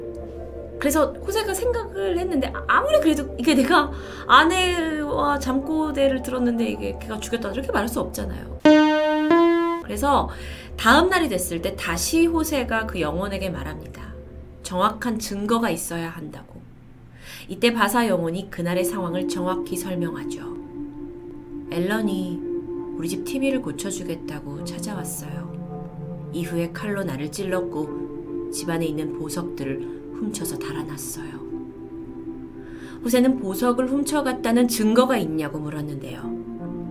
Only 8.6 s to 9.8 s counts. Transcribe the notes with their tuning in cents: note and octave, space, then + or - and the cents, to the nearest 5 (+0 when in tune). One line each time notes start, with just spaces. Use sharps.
D#4 -35
E4 +40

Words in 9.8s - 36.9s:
그래서 다음 날이 됐을 때 다시 호세가 그 영혼에게 말합니다. 정확한 증거가 있어야 한다고. 이때 바사 영혼이 그날의 상황을 정확히 설명하죠. 앨런이 우리 집 TV를 고쳐주겠다고 찾아왔어요. 이후에 칼로 나를 찔렀고 집안에 있는 보석들을 훔쳐서 달아났어요. 후세는 보석을 훔쳐갔다는 증거가 있냐고 물었는데요.